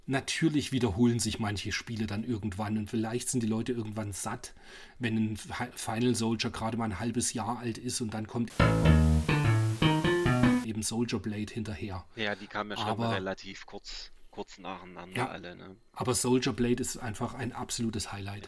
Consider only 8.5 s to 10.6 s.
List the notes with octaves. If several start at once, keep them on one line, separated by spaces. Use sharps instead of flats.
A1
D#2
D3
A2
D#3
F3
B2
B3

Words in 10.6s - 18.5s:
eben Soldier Blade hinterher. Ja, die kamen ja schon Aber- relativ kurz, kurz nacheinander Ja. alle, ne? Aber Soldier Blade ist einfach ein absolutes Highlight.